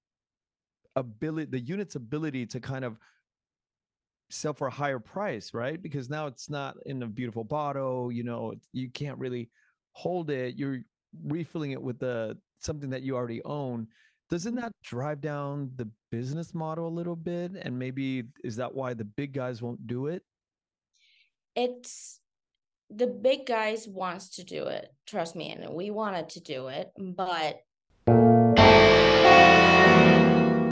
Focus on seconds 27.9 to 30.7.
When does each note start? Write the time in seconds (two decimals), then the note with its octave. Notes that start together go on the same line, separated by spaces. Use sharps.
28.07 A#2 A3 A#3
28.58 G#1 A3 C4 D#4 E4
29.23 F2 F#4 F5 G5 C#6
29.81 E3 G3 A#3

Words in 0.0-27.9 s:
ability, the unit's ability to kind of sell for a higher price, right? Because now it's not in a beautiful bottle, you know, you can't really hold it. You're refilling it with the something that you already own. Doesn't that drive down the business model a little bit? And maybe is that why the big guys won't do it? It's the big guys wants to do it. Trust me, and we wanted to do it, but